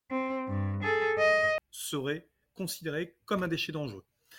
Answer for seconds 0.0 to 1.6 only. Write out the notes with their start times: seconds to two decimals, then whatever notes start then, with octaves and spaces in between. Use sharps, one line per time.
0.11 C4
0.48 G2
0.83 G#4 A4
1.18 D#5